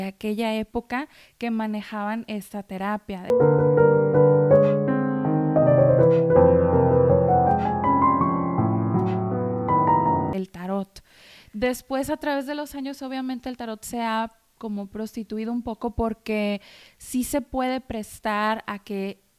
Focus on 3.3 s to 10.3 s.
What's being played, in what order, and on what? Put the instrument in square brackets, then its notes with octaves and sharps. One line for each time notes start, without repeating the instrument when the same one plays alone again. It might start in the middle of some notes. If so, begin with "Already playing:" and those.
Already playing: [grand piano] A#3 [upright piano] B4
[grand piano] D3 [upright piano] A#4
[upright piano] B4
[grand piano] G3 [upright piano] A#4
[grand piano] D3 [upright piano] B4
[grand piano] G#3 [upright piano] C#5
[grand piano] C4
D#3
[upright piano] D#5
[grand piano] C3
[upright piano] D5
C#5
C5
[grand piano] E3 [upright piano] B4
[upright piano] B4
[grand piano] F2 [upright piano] C5
[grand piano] C3 [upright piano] A#4
[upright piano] B4
[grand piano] F2 [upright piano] C#5
[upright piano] F#5
[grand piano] G#3 [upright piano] G5
[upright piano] G#5
[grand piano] C#4 [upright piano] B5
[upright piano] C6
[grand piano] F3 [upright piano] C#6
[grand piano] A2
F#3
B3
[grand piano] D#3 [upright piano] B5
[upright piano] A#5
[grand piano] F#2 [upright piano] A#5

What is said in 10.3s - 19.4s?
el tarot. Después, a través de los años, obviamente el tarot se ha como prostituido un poco porque sí se puede prestar a que